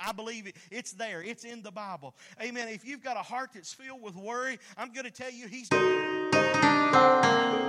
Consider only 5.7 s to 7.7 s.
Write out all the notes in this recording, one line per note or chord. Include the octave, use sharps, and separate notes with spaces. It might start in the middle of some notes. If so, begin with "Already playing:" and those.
D#4 F#4 A4 D5
D#4 G4 C5 D#5
D#4
D4
C4 A4 C5 F#5 A5
A#3
A4